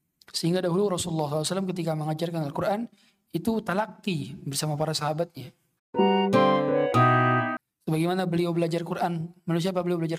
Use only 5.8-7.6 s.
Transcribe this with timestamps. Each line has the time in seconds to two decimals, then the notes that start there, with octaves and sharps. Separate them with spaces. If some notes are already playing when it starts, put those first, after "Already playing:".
5.94 G3 F#4 B4 A#5
6.33 D3 C4 F5 G5 C6
6.68 B4 C#5 F#5
6.94 B2 D#4 E4 G4 D#6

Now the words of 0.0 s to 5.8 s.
Sehingga dahulu Rasulullah SAW ketika mengajarkan Al-Quran itu talakti bersama para sahabatnya.